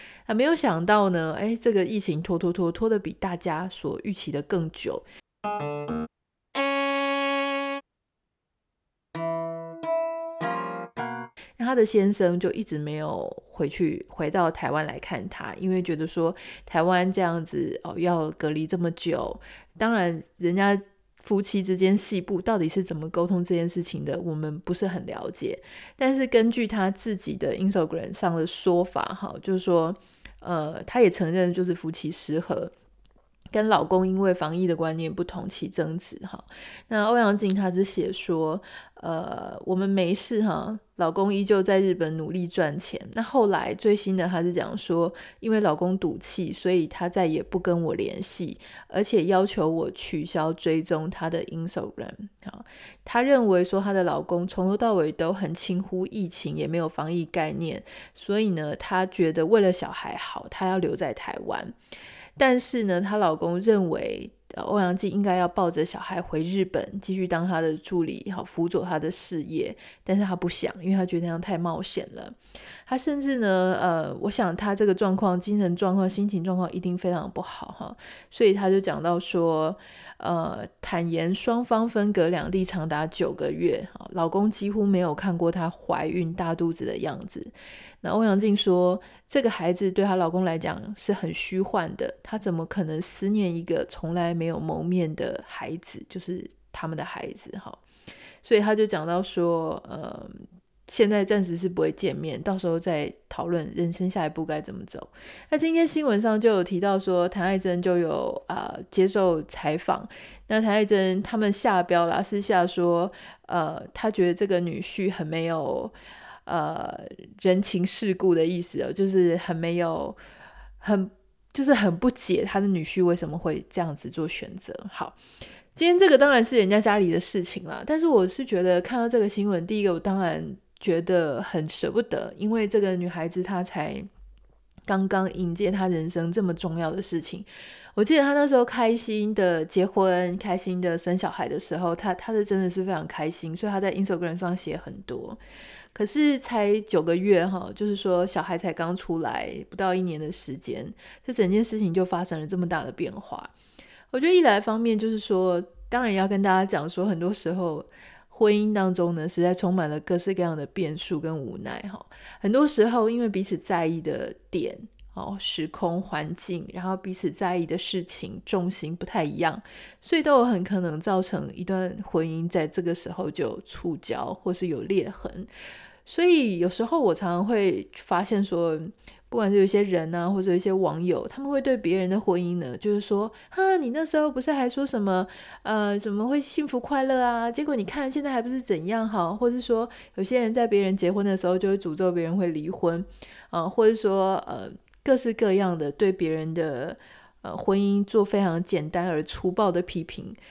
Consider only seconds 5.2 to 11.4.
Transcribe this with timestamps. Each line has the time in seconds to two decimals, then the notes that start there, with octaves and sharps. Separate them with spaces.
5.44 G#3
5.60 D3
5.88 D#2
6.54 C#4
9.15 E3
9.83 E4
10.41 F3 G3 A#3 C#4 F4
10.97 B2 A#3 F#5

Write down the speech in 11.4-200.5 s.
那他的先生就一直没有回去回到台湾来看他，因为觉得说台湾这样子哦要隔离这么久，当然人家。夫妻之间细部到底是怎么沟通这件事情的，我们不是很了解。但是根据他自己的 Instagram 上的说法，哈，就是说，呃，他也承认就是夫妻失和。跟老公因为防疫的观念不同起争执哈，那欧阳靖他是写说，呃，我们没事哈，老公依旧在日本努力赚钱。那后来最新的他是讲说，因为老公赌气，所以他再也不跟我联系，而且要求我取消追踪他的 Instagram。哈，他认为说他的老公从头到尾都很轻忽疫情，也没有防疫概念，所以呢，他觉得为了小孩好，他要留在台湾。但是呢，她老公认为欧阳靖应该要抱着小孩回日本，继续当他的助理，好辅佐他的事业。但是他不想，因为他觉得那样太冒险了。他甚至呢，呃，我想他这个状况、精神状况、心情状况一定非常不好哈。所以他就讲到说，呃，坦言双方分隔两地长达九个月，老公几乎没有看过她怀孕大肚子的样子。那欧阳靖说，这个孩子对她老公来讲是很虚幻的，她怎么可能思念一个从来没有谋面的孩子，就是他们的孩子哈？所以他就讲到说，呃，现在暂时是不会见面，到时候再讨论人生下一步该怎么走。那今天新闻上就有提到说，谭爱珍就有啊、接受采访，那谭爱珍他们下标了，私下说，呃，他觉得这个女婿很没有呃人情世故的意思哦，就是很没有很就是很不解他的女婿为什么会这样子做选择。好。今天这个当然是人家家里的事情啦，但是我是觉得看到这个新闻，第一个我当然觉得很舍不得，因为这个女孩子她才刚刚迎接她人生这么重要的事情。我记得她那时候开心的结婚、开心的生小孩的时候，她她的真的是非常开心，所以她在 Instagram 上写很多。可是才九个月哈，就是说小孩才刚出来不到一年的时间，这整件事情就发生了这么大的变化。我觉得一来方面就是说，当然要跟大家讲说，很多时候婚姻当中呢，实在充满了各式各样的变数跟无奈哈。很多时候因为彼此在意的点哦、时空环境，然后彼此在意的事情重心不太一样，所以都有很可能造成一段婚姻在这个时候就触礁或是有裂痕。所以有时候我常常会发现说。不管是有些人啊，或者有一些网友，他们会对别人的婚姻呢，就是说，哈，你那时候不是还说什么，呃，怎么会幸福快乐啊？结果你看现在还不是怎样哈？或者说，有些人在别人结婚的时候就会诅咒别人会离婚，啊、呃，或者说，呃，各式各样的对别人的呃婚姻做非常简单而粗暴的批评。